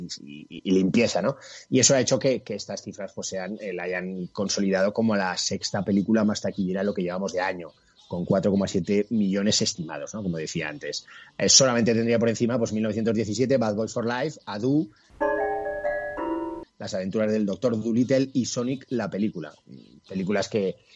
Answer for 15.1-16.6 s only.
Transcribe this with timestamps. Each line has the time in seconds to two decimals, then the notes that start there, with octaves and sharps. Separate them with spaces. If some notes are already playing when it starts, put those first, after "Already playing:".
15.21 D#4 G#4 C#5 D5 A5 C6
15.38 E5 G5
15.65 D5
15.84 D5 F5 F#5
16.17 E4 F4 G4 A#4 C5 B5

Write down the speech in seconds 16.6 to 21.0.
las aventuras del Doctor Dolittle y Sonic la película. Películas que